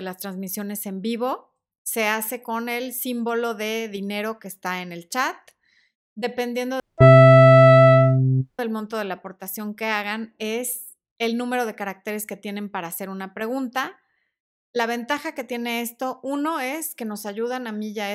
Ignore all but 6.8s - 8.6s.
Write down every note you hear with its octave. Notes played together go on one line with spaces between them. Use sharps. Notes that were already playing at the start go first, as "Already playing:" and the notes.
C3 E5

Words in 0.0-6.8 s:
las transmisiones en vivo. Se hace con el símbolo de dinero que está en el chat. Dependiendo